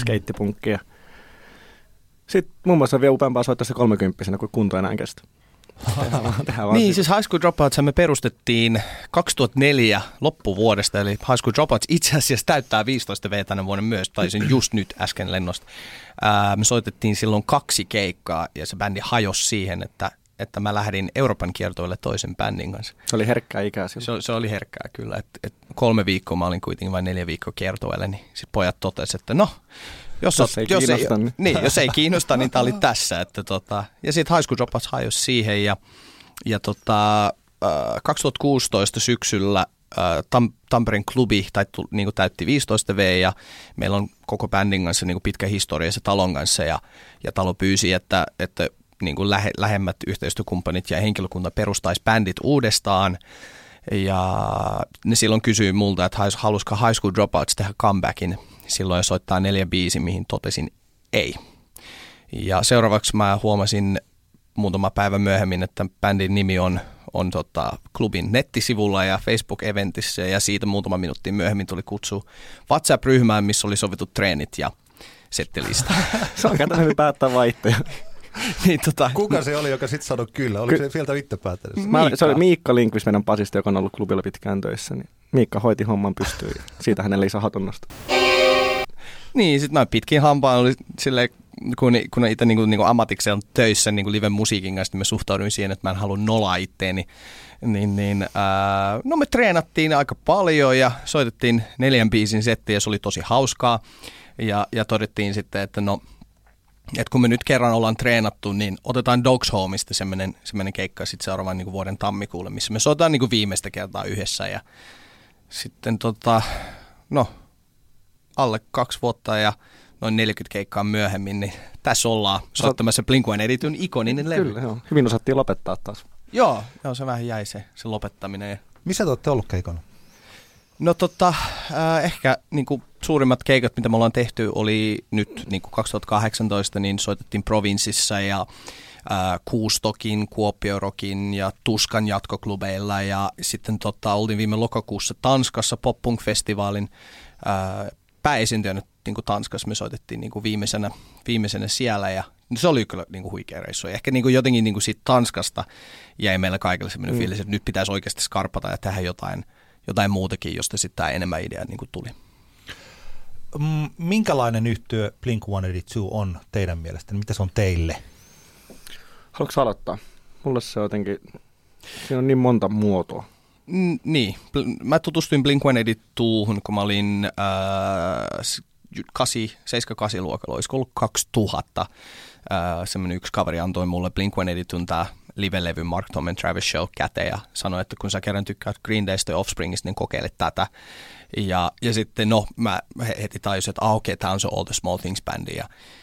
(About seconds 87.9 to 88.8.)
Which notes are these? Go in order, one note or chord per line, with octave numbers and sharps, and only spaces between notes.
C4 F#4 G4 C5 D#5